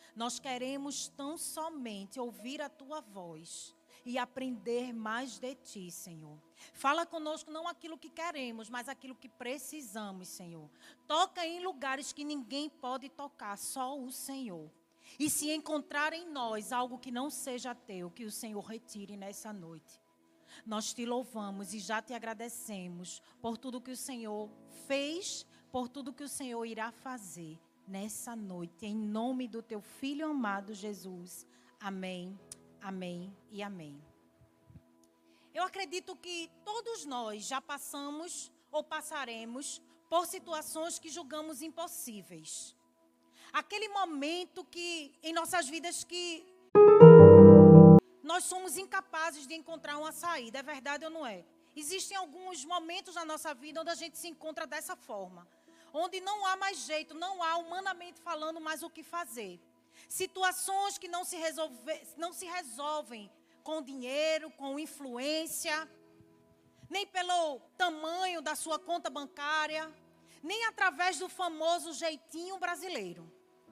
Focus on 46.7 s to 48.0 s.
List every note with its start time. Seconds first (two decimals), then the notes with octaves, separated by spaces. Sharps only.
46.75 G#4
46.87 A4
47.00 E3 A#4
47.19 G2
47.37 G3
47.55 G2
47.74 E3